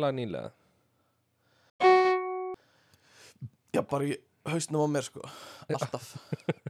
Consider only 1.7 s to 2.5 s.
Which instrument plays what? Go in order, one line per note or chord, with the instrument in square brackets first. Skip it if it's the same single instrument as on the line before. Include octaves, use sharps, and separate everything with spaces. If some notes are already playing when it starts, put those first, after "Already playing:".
[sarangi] F#4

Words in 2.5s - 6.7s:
já bara í hausnum á mér sko. Alltaf,